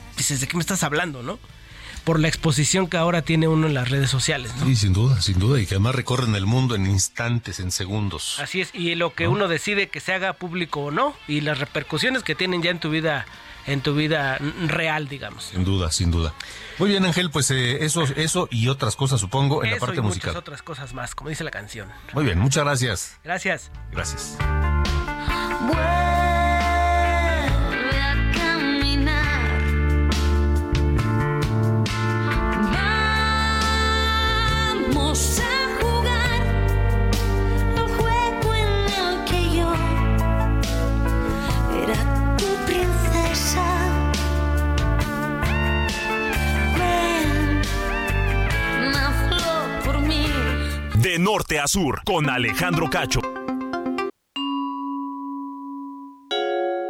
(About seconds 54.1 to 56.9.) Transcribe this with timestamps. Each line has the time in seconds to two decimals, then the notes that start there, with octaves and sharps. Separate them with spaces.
54.36 C#4 B5
56.31 F4 G#4 C#5 F5 F#5